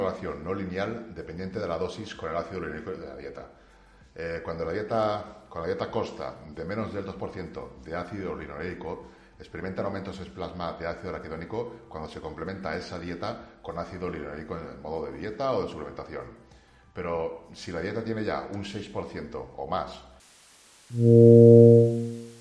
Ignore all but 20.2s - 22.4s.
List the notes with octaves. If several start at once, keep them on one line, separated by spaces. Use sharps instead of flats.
A#2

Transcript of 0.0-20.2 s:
relación no lineal dependiente de la dosis con el ácido urinólico de la dieta. Eh, cuando la dieta, con la dieta consta de menos del 2% de ácido linoleico, experimentan aumentos en plasma de ácido araquidónico cuando se complementa esa dieta con ácido linoleico en el modo de dieta o de suplementación. Pero si la dieta tiene ya un 6% o más